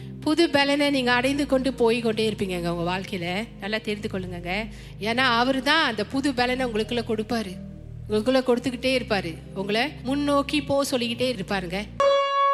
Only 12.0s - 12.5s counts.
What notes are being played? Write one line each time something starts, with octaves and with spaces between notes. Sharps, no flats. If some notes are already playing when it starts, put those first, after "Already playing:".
Already playing: C#5 C#6